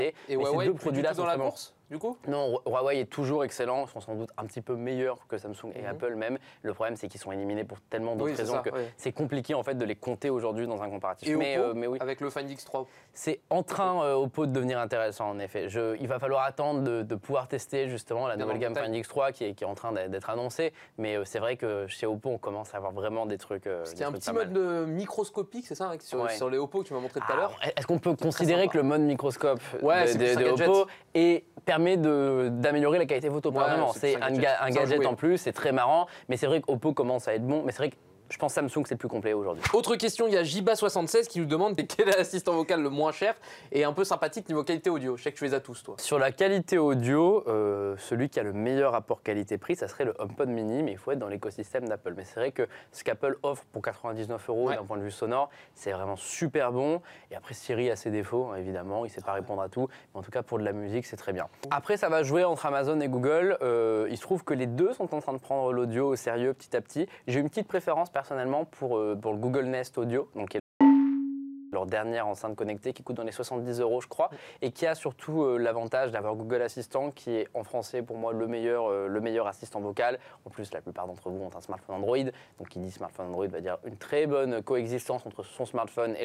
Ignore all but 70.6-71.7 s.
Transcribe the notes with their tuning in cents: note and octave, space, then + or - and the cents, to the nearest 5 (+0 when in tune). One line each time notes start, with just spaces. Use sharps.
C#4 -10